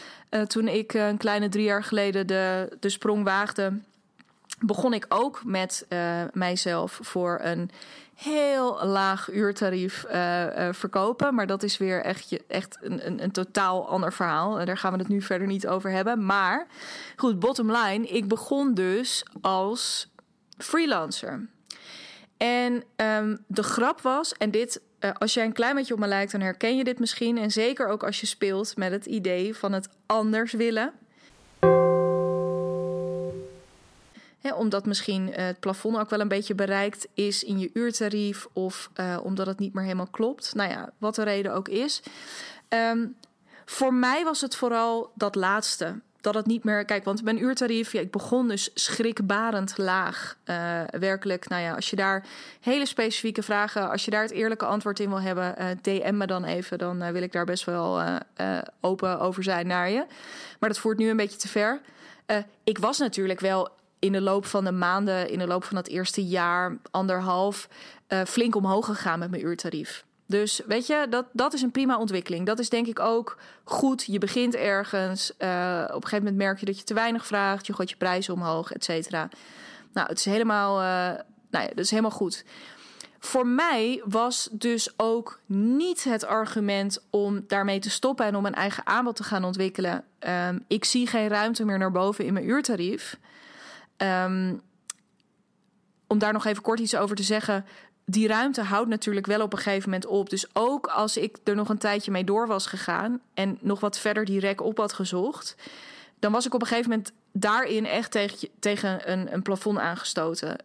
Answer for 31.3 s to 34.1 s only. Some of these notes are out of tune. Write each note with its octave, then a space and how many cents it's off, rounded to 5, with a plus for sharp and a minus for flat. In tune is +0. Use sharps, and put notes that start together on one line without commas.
E3 +35 G4 -45 C5 +0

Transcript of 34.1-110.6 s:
omdat misschien eh, het plafond ook wel een beetje bereikt is in je uurtarief. Of uh, omdat het niet meer helemaal klopt. Nou ja, wat de reden ook is. Um, voor mij was het vooral dat laatste. Dat het niet meer. Kijk, want mijn uurtarief. Ja, ik begon dus schrikbarend laag. Uh, werkelijk. Nou ja, als je daar hele specifieke vragen. Als je daar het eerlijke antwoord in wil hebben. DM me dan even. Dan wil ik daar best wel open over zijn naar je. Maar dat voert nu een beetje te ver. ik was natuurlijk wel in de loop van de maanden, in de loop van het eerste jaar, anderhalf, uh, flink omhoog gegaan met mijn uurtarief. Dus weet je, dat, dat is een prima ontwikkeling. Dat is denk ik ook goed. Je begint ergens. Uh, op een gegeven moment merk je dat je te weinig vraagt. Je gooit je prijzen omhoog, et cetera. Nou, het is helemaal, uh, nou ja, dat is helemaal goed. Voor mij was dus ook niet het argument om daarmee te stoppen en om een eigen aanbod te gaan ontwikkelen. Um, ik zie geen ruimte meer naar boven in mijn uurtarief. Um, om daar nog even kort iets over te zeggen. Die ruimte houdt natuurlijk wel op een gegeven moment op. Dus ook als ik er nog een tijdje mee door was gegaan en nog wat verder die rek op had gezocht, dan was ik op een gegeven moment daarin echt tegen, tegen een, een plafond aangestoten.